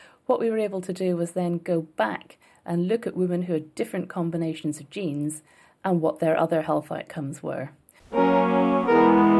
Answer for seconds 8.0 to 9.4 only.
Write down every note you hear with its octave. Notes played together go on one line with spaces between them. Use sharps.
F#3 A#3 C#4 A#4
E3 G#3 B3 A#4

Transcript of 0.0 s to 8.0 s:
What we were able to do was then go back and look at women who had different combinations of genes and what their other health outcomes were.